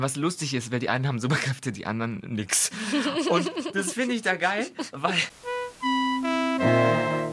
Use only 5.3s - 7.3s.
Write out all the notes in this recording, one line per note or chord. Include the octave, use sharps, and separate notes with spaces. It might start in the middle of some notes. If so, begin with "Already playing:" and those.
B4
C4 B5
E4
A#2 D#3 C5 E5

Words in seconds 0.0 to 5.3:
Was lustig ist, weil die einen haben Superkräfte, die anderen nix. Und das finde ich da geil, weil